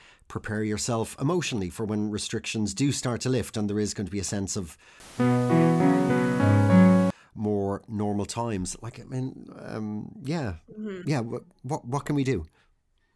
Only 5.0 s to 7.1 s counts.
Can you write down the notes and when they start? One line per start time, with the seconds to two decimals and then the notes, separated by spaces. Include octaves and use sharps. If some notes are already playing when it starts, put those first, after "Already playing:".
5.19 B2 B3
5.49 E3 F#4
5.80 C#3 F#3
6.09 B2 B4
6.40 G#2 C#4
6.70 F#3 C#5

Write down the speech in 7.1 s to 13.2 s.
more normal times? Like, I mean, um, yeah, mm-hmm. yeah. What, what what can we do?